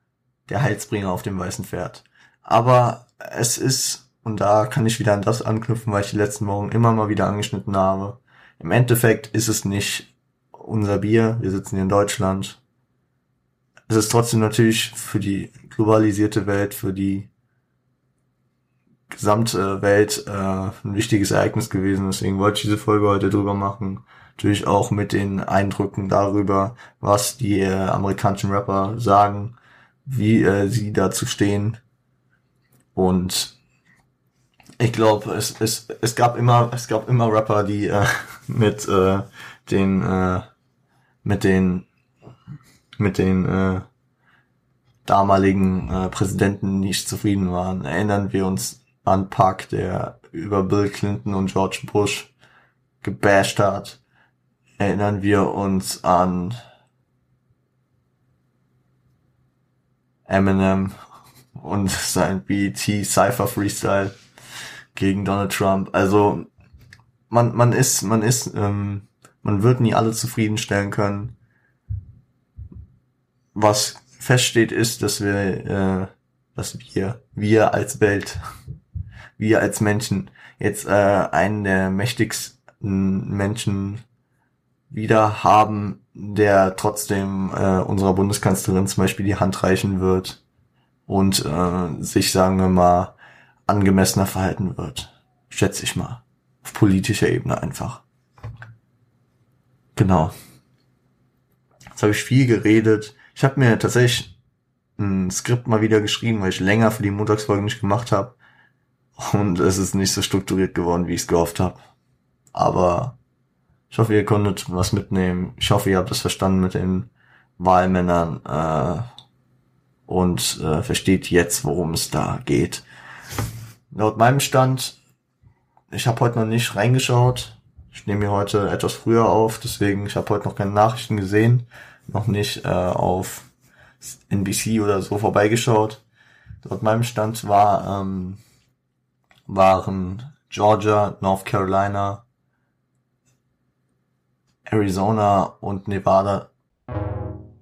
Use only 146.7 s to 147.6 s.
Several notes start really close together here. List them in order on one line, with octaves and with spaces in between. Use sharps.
B2 E2 G#2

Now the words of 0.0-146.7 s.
der Heilsbringer auf dem weißen Pferd. Aber es ist, und da kann ich wieder an das anknüpfen, weil ich die letzten Wochen immer mal wieder angeschnitten habe. Im Endeffekt ist es nicht unser Bier. Wir sitzen hier in Deutschland es ist trotzdem natürlich für die globalisierte Welt, für die gesamte Welt äh, ein wichtiges Ereignis gewesen. Deswegen wollte ich diese Folge heute drüber machen. Natürlich auch mit den Eindrücken darüber, was die äh, amerikanischen Rapper sagen, wie äh, sie dazu stehen. Und ich glaube, es, es, es gab immer, es gab immer Rapper, die äh, mit äh, den äh, mit den mit den äh, damaligen äh, Präsidenten nicht zufrieden waren. Erinnern wir uns an Park, der über Bill Clinton und George Bush gebasht hat. Erinnern wir uns an Eminem und sein BET Cypher Freestyle gegen Donald Trump. Also man man ist man ist ähm, man wird nie alle zufriedenstellen können was feststeht, ist, dass wir, äh, dass wir, wir als Welt, wir als Menschen jetzt äh, einen der mächtigsten Menschen wieder haben, der trotzdem äh, unserer Bundeskanzlerin zum Beispiel die Hand reichen wird und äh, sich, sagen wir mal, angemessener verhalten wird. Schätze ich mal. Auf politischer Ebene einfach. Genau. Jetzt habe ich viel geredet. Ich habe mir tatsächlich ein Skript mal wieder geschrieben, weil ich länger für die Montagsfolge nicht gemacht habe. Und es ist nicht so strukturiert geworden, wie ich es gehofft habe. Aber ich hoffe, ihr konntet was mitnehmen. Ich hoffe, ihr habt es verstanden mit den Wahlmännern äh, und äh, versteht jetzt, worum es da geht. Laut meinem Stand, ich habe heute noch nicht reingeschaut. Ich nehme mir heute etwas früher auf, deswegen ich habe heute noch keine Nachrichten gesehen noch nicht äh, auf NBC oder so vorbeigeschaut. Dort meinem Stand war, ähm, waren Georgia, North Carolina, Arizona und Nevada